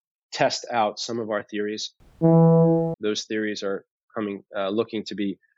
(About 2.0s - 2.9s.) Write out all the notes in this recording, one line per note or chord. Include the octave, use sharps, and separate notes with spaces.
E3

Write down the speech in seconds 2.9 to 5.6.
Those theories are coming, uh, looking to be